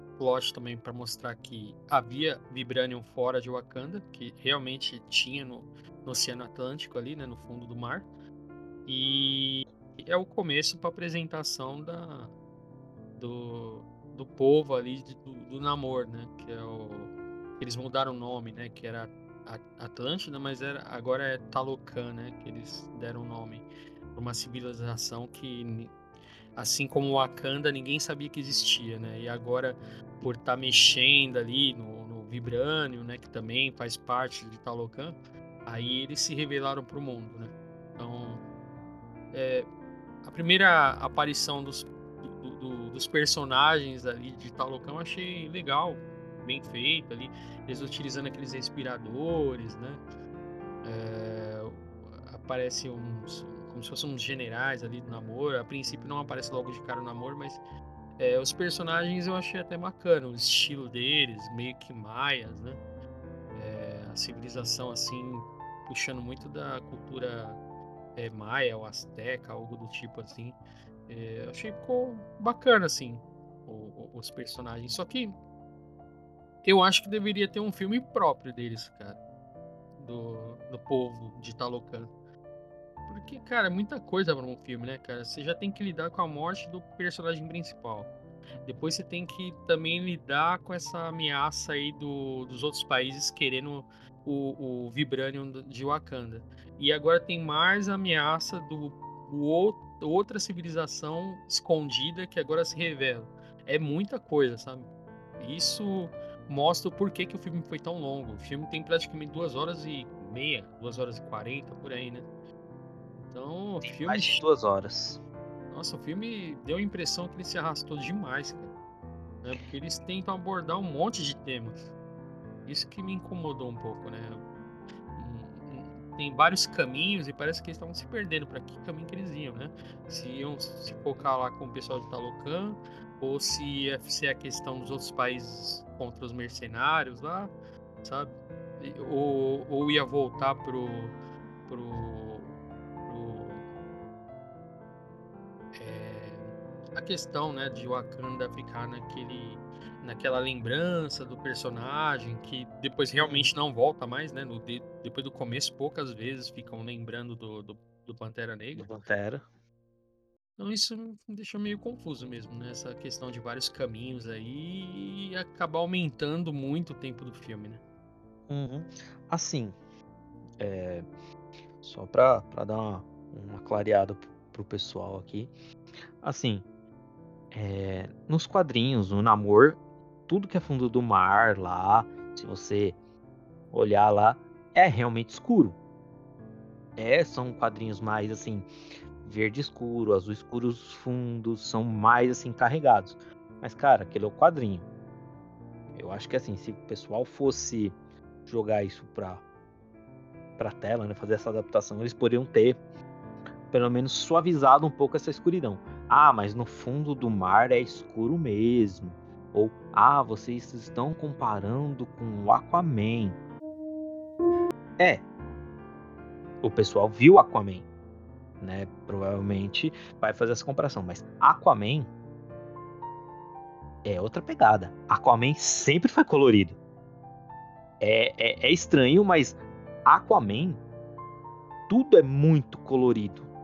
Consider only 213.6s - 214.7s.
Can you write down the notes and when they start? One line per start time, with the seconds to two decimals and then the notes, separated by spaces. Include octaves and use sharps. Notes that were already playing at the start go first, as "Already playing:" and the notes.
Already playing: D#4
214.39 F4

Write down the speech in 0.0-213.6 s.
plot também para mostrar que havia Vibranium fora de Wakanda, que realmente tinha no, no Oceano Atlântico ali, né? No fundo do mar. E é o começo para apresentação da, do, do povo ali do, do Namor, né? Que é o eles mudaram o nome, né? Que era Atlântida, mas era agora é Talocan, né? Que eles deram o nome para uma civilização que assim como Wakanda ninguém sabia que existia, né? E agora por estar tá mexendo ali no, no Vibranium, né? Que também faz parte de Talocan, aí eles se revelaram para o mundo, né? Então é, a primeira aparição dos do, do, dos personagens ali de Talocan eu achei legal, bem feito ali. Eles utilizando aqueles respiradores, né? É, aparece uns, como se fossem uns generais ali do namoro. A princípio não aparece logo de cara o namoro, mas é, os personagens eu achei até bacana, o estilo deles, meio que maias, né? É, a civilização assim, puxando muito da cultura é, maia ou azteca, algo do tipo assim. É, achei ficou bacana, assim, o, o, os personagens. Só que eu acho que deveria ter um filme próprio deles, cara. Do, do povo de Talocan. Porque, cara, é muita coisa para um filme, né, cara? Você já tem que lidar com a morte do personagem principal. Depois você tem que também lidar com essa ameaça aí do, dos outros países querendo o, o Vibranium de Wakanda. E agora tem mais ameaça do, do outro outra civilização escondida que agora se revela. É muita coisa, sabe? Isso mostra o porquê que o filme foi tão longo. O filme tem praticamente duas horas e meia, duas horas e quarenta, por aí, né? Então, o filme. Mais de duas horas. Nossa, o filme deu a impressão que ele se arrastou demais, cara. Né? Porque eles tentam abordar um monte de temas. Isso que me incomodou um pouco, né? tem vários caminhos e parece que eles estavam se perdendo para que caminho que eles iam, né? Se iam se focar lá com o pessoal de Talocan ou se ia ser a questão dos outros países contra os mercenários lá, sabe? Ou, ou ia voltar pro, pro a questão, né, de Wakanda ficar naquele naquela lembrança do personagem que depois realmente não volta mais, né? No, de, depois do começo, poucas vezes ficam lembrando do, do, do Pantera Negra. Do Pantera. Então isso me deixa meio confuso mesmo, né? Essa questão de vários caminhos aí e acabar aumentando muito o tempo do filme, né? Uhum. Assim, é... só pra, pra dar uma, uma clareada pro pessoal aqui. Assim, é... nos quadrinhos, no Namor, tudo que é fundo do mar lá, se você olhar lá, é realmente escuro. É, são quadrinhos mais assim, verde escuro, azul escuro, os fundos são mais assim carregados. Mas cara, aquele é o quadrinho. Eu acho que assim, se o pessoal fosse jogar isso pra, pra tela, né, fazer essa adaptação, eles poderiam ter pelo menos suavizado um pouco essa escuridão. Ah, mas no fundo do mar é escuro mesmo. Ou, ah, vocês estão comparando com o Aquaman.